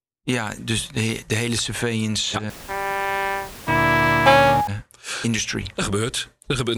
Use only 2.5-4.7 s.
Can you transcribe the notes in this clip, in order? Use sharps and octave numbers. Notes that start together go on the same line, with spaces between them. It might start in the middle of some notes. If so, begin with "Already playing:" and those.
G3
D2 A#2 E4
C#4 G#5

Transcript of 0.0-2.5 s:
Ja, dus de, de hele surveillance ja.